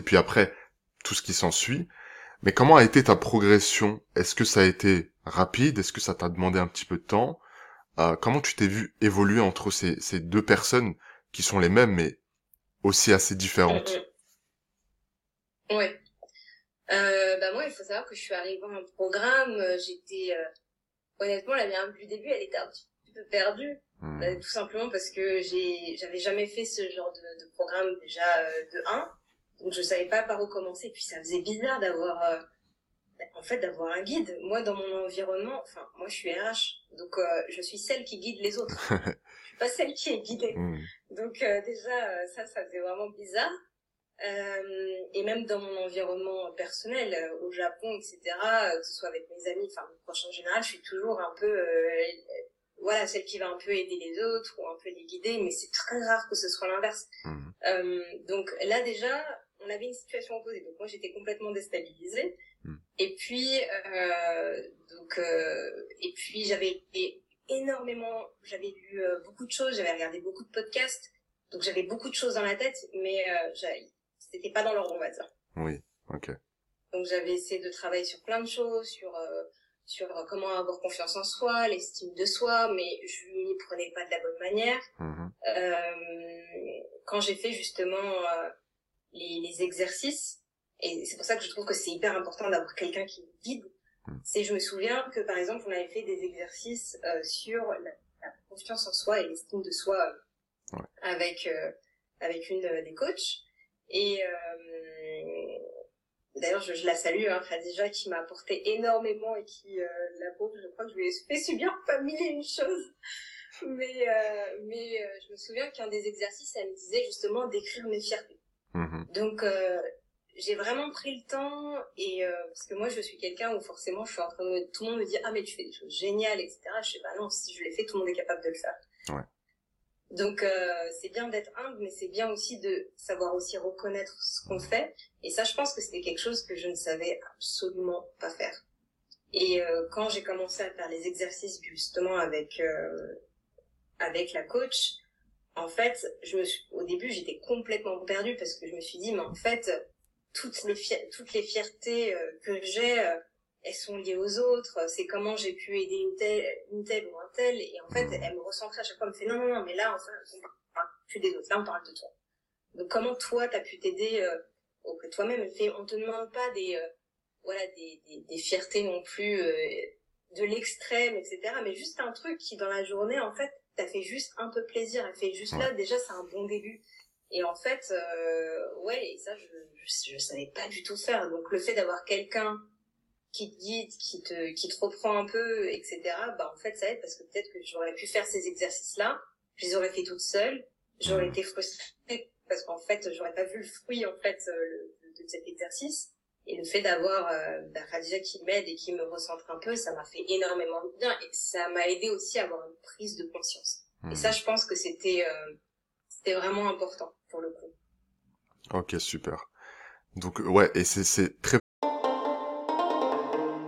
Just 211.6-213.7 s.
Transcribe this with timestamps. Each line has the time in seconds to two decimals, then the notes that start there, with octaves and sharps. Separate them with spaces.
211.83 D4
212.04 C4
212.25 D4
212.69 D#4
212.79 F4
212.90 D#4
213.01 C4
213.12 D3
213.33 D#3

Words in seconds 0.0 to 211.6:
puis après, tout ce qui s'ensuit. Mais comment a été ta progression? Est-ce que ça a été rapide? Est-ce que ça t'a demandé un petit peu de temps? Euh, Comment tu t'es vu évoluer entre ces, deux personnes qui sont les mêmes, mais aussi assez différentes? Mm, mm. Ouais. Euh, bah moi, il faut savoir que je suis arrivée en programme, euh, j'étais... Euh, honnêtement, la mienne du début, elle était un petit peu perdue. Bah, tout simplement parce que j'ai j'avais jamais fait ce genre de, de programme déjà euh, de 1 donc je savais pas par où commencer. Puis ça faisait bizarre d'avoir euh, en fait d'avoir un guide. Moi dans mon environnement enfin moi je suis RH donc euh, je suis celle qui guide les autres. Je suis pas celle qui est guidée. Hmm. donc déjà ça ça faisait vraiment bizarre. Et même dans mon environnement personnel au Japon etc que ce soit avec mes amis enfin mes proches en général je suis toujours un peu voilà celle qui va un peu aider les autres ou un peu les guider mais c'est très rare que ce soit l'inverse. Mmh. euh, donc là déjà on avait une situation opposée. Donc moi j'étais complètement déstabilisée. Mmh. et puis euh, donc euh, et puis j'avais énormément j'avais lu euh, beaucoup de choses j'avais regardé beaucoup de podcasts. Donc j'avais beaucoup de choses dans la tête mais euh, c'était pas dans l'ordre on va dire. Oui ok. Donc j'avais essayé de travailler sur plein de choses sur euh, sur comment avoir confiance en soi, l'estime de soi, mais je n'y prenais pas de la bonne manière. Mhm. Euh, quand j'ai fait justement euh, les, les, exercices, et c'est pour ça que je trouve que c'est hyper important d'avoir quelqu'un qui guide, mhm. c'est je me souviens que par exemple on avait fait des exercices euh, sur la, confiance en soi et l'estime de soi avec euh, avec une des coachs et D'ailleurs, je, je, la salue, hein, Khadija, qui m'a apporté énormément et qui, euh, la pauvre, je crois que je lui ai fait subir pas mille et une choses. Mais, euh, mais euh, je me souviens qu'un des exercices, elle me disait justement d'écrire mes fiertés. Mm-hmm. Donc, euh, j'ai vraiment pris le temps et euh, parce que moi, je suis quelqu'un où forcément, je suis en train de tout le monde me dit ah mais tu fais des choses géniales, etc. Je sais bah non, si je l'ai fait, tout le monde est capable de le faire. Ouais. Donc euh, c'est bien d'être humble, mais c'est bien aussi de savoir aussi reconnaître ce qu'on fait. Et ça, je pense que c'était quelque chose que je ne savais absolument pas faire. Et euh, quand j'ai commencé à faire les exercices justement avec euh, avec la coach, en fait, je me suis, au début j'étais complètement perdue parce que je me suis dit mais en fait toutes les toutes les fiertés que j'ai elles sont liées aux autres, c'est comment j'ai pu aider une telle, une telle ou un tel, et en fait, elle me recentrait à chaque fois, elle me fait non, non, non, mais là, enfin, on parle plus des autres, là, on parle de toi. Donc, comment toi, t'as pu t'aider, euh, auprès toi-même, elle fait, on te demande pas des, euh, voilà, des, des, des, fiertés non plus, euh, de l'extrême, etc., mais juste un truc qui, dans la journée, en fait, t'as fait juste un peu plaisir, elle fait juste là, déjà, c'est un bon début. Et en fait, euh, ouais, et ça, je, je, je savais pas du tout faire. Donc, le fait d'avoir quelqu'un qui te guide, qui te, qui te reprend un peu, etc., bah, en fait, ça aide parce que peut-être que j'aurais pu faire ces exercices-là, je les aurais fait toute seule, j'aurais été frustrée parce qu'en fait, j'aurais pas vu le fruit, en fait, euh, de, cet exercice. Et le fait d'avoir euh, bah, qui m'aide et qui me recentre un peu, ça m'a fait énormément de bien et ça m'a aidé aussi à avoir une prise de conscience. Et hmm. ça, je pense que c'était euh, c'était vraiment important pour le coup. Ok, super. Donc ouais, et c'est très